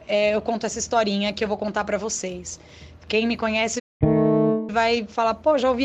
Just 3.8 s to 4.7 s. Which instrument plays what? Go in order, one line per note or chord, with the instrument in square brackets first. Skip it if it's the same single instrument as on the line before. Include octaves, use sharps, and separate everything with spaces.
[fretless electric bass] D#3 [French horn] A3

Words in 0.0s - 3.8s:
é, eu conto essa historinha que eu vou contar para vocês. Quem me conhece